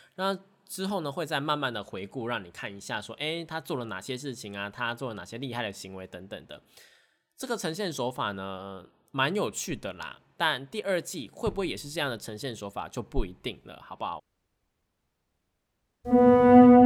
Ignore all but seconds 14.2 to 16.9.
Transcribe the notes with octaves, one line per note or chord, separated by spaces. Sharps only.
B3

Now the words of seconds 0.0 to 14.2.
那之后呢，会再慢慢的回顾，让你看一下，说，诶，他做了哪些事情啊？他做了哪些厉害的行为等等的。这个呈现手法呢，蛮有趣的啦。但第二季会不会也是这样的呈现手法就不一定了，好不好？